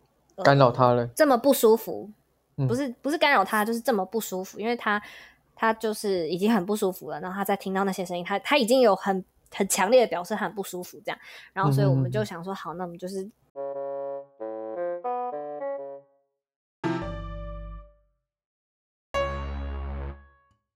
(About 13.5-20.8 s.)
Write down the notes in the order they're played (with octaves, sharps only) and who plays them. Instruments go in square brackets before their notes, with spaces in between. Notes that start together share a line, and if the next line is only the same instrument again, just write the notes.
[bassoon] C#3
C#3
A2
F3
B3
D3
C#4
C#3
[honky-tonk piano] C3 F3 E4
[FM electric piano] G1 E3 [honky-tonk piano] D5
[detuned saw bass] C#2 [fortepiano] C#5